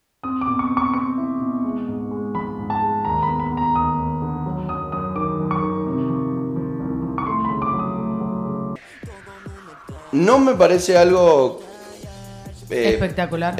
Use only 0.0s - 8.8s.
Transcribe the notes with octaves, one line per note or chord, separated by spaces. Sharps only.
C4 D#6
D6
B2
C#6
C4
C#6
C4 C#6
E4
B2
G#3
G#2
G#3
F3 B5
G#2
A5
G#3
D#2 A#5
B5
B3
B5
B3
A#5
D#2 D#6
D#2
D3
F#3
F#2 D#6
F#2 D#6
D#3 D6
F#2
C#6
D#3
C3
F3
F3
F3
C2
F3
C#6
A3 C6
B5
C#3
D6
F#3
D#6
A3
F#3
C#3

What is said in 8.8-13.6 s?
No me parece algo eh, Espectacular.